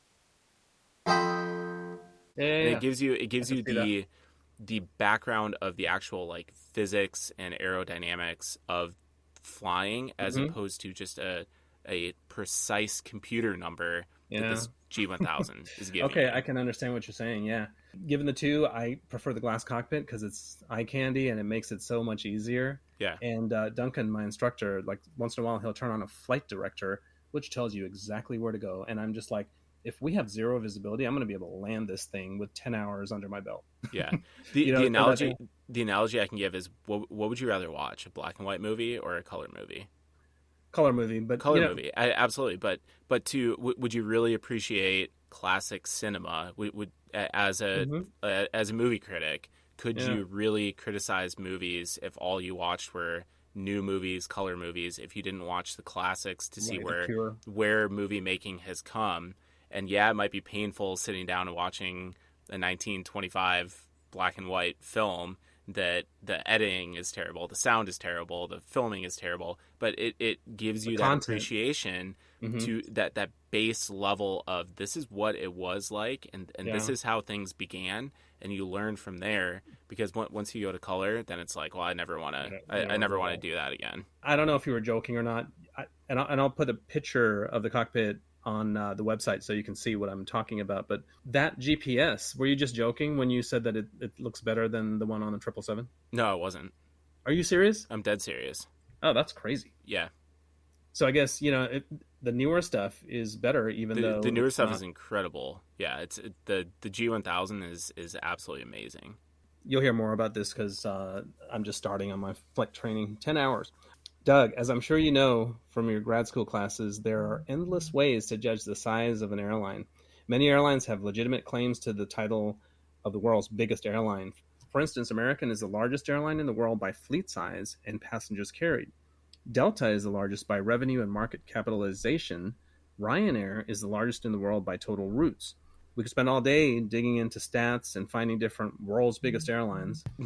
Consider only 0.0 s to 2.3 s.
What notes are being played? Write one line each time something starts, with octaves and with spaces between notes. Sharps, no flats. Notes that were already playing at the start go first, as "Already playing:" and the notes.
F2 A4 C5 D#5 G5 B5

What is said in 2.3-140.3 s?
Yeah, yeah, and yeah. it gives you it gives you the the background of the actual like physics and aerodynamics of flying as Mhm. opposed to just a a precise computer number Yeah. that this G1000 is giving. okay, you. I can understand what you're saying. Yeah, given the two, I prefer the glass cockpit because it's eye candy and it makes it so much easier. Yeah. And uh, Duncan, my instructor, like once in a while he'll turn on a flight director, which tells you exactly where to go, and I'm just like. If we have zero visibility, I'm going to be able to land this thing with 10 hours under my belt. Yeah. The, You know, the analogy the analogy I can give is what, what would you rather watch, a black and white movie or a color movie? Color movie, but Color you know, movie, I, absolutely. But but to w- would you really appreciate classic cinema? Would, would as a Mhm. uh, as a movie critic, could Yeah. you really criticize movies if all you watched were new movies, color movies? If you didn't watch the classics to see where where movie making has come? And yeah, it might be painful sitting down and watching a 1925 black and white film that the editing is terrible, the sound is terrible, the filming is terrible, but it, it gives you that content. appreciation Mhm. to that that base level of this is what it was like and, and this is how things began and you learn from there because on- once you go to color then it's like well I never want to Yeah, I, I never want to do that again I don't know if you were joking or not, I, and, I'll, and I'll put a picture of the cockpit on uh, the website so you can see what I'm talking about. But that GPS, were you just joking when you said that it, it looks better than the one on the triple seven? no it wasn't Are you serious? I'm dead serious Oh, that's crazy. yeah So I guess you know it, the newer stuff is better, even the, though the newer stuff not- is incredible yeah it's it, the the G1000 is is absolutely amazing You'll hear more about this because uh, I'm just starting on my flight training. Ten hours. Doug, as I'm sure you know from your grad school classes, there are endless ways to judge the size of an airline. Many airlines have legitimate claims to the title of the world's biggest airline. For instance, American is the largest airline in the world by fleet size and passengers carried. Delta is the largest by revenue and market capitalization. Ryanair is the largest in the world by total routes. We could spend all day digging into stats and finding different world's biggest airlines.